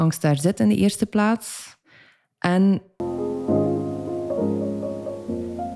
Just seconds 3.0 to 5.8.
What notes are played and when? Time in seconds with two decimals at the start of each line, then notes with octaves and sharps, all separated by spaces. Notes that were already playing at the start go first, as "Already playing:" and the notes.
Already playing: F1 F2 F4
3.18 G#4
3.48 G#2 D#3 G#3 C#4 F4
3.55 G#4
3.64 F4
3.77 F4
4.07 F4
4.30 C#5
4.37 G#2 F3 G#3 C#4 A#4
4.61 C#5
4.83 C#5
5.06 C#5
5.28 F2 F3 A#3
5.59 F5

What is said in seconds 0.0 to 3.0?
angst daar zit in de eerste plaats. En